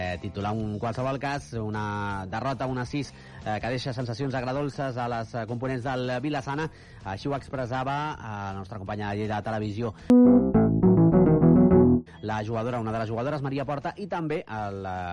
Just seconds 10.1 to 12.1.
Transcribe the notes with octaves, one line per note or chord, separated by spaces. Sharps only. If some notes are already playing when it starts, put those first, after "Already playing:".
Already playing: B3
C2 C3
A1 A2 A3
A1 A2 F#3
E3
E1 E2 B2 F#3
D#3
E1 E2 B2 E3
F#3
E1 E2 B2 F#3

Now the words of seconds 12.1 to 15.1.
la jugadora, una de les jugadores, Maria Porta, i també el